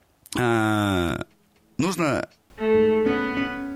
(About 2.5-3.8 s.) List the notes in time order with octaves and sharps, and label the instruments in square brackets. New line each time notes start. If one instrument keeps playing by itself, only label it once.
[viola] A3
[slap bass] G#2
[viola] B3 [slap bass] C#4
[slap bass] C#4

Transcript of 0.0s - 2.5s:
а, нужно